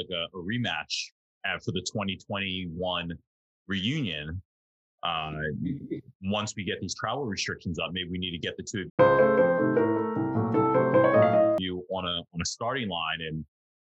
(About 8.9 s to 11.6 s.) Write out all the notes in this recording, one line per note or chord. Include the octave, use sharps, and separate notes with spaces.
C#2 C5
C#3 A3 C5
F2 C5
C3 D#3 A3
A2 A#4
A3
C2
A#2 F#3 A3
C2 A4
C3 F#3 A3 C5
C2 C5
C#5
A#2 F#3 A3 D#5
F5
A2 D#5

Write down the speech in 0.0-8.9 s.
like a, a rematch for the 2021 reunion. Uh, once we get these travel restrictions up, maybe we need to get the two of